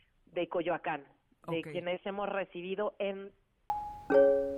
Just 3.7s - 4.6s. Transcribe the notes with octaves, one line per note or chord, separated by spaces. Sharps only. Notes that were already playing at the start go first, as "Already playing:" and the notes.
Already playing: G#5
C#4 G#4 C#5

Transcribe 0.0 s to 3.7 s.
de Coyoacán, de quienes hemos recibido en